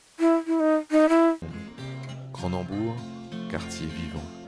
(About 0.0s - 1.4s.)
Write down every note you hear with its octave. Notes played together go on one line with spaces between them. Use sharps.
E4
E4
D#4
D#4
E4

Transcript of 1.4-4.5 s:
Cronenbourg, quartier vivant.